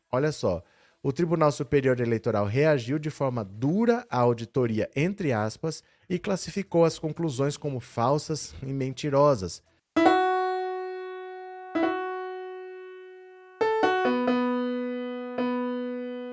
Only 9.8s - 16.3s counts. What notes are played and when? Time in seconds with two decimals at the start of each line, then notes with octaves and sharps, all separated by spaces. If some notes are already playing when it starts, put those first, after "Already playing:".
9.96 E4
10.06 F#4
11.75 E4
11.83 F#4
13.61 A4
13.83 F#4
14.05 B3
14.27 B3
15.38 B3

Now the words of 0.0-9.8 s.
Olha só. O Tribunal Superior Eleitoral reagiu de forma dura à auditoria, entre aspas, e classificou as conclusões como falsas e mentirosas.